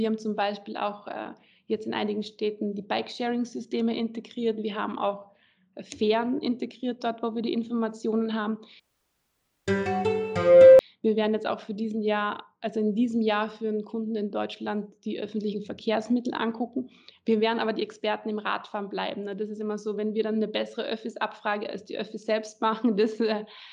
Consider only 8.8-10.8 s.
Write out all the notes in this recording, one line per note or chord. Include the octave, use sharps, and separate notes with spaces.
G3
F#4
A4
F3
E4